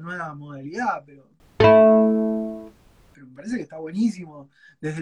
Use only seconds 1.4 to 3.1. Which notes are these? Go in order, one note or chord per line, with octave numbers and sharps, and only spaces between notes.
A3 E4